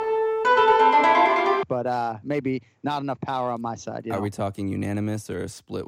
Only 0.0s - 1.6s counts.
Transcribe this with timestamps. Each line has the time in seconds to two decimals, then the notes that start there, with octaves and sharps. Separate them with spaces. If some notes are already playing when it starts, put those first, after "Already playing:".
Already playing: A4
0.45 B4
0.57 A4
0.68 A4
0.79 C4
0.92 D4
1.04 E4
1.15 F4
1.26 G4
1.36 F4
1.46 G4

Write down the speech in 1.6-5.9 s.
But uh, maybe not enough power on my side. Are know? we talking unanimous or a split?